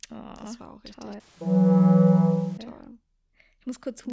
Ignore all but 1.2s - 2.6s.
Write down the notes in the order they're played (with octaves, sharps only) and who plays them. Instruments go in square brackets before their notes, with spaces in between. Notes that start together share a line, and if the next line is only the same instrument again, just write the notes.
[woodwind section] E3 F#3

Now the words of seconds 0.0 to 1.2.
Oh, Das war auch richtig toll.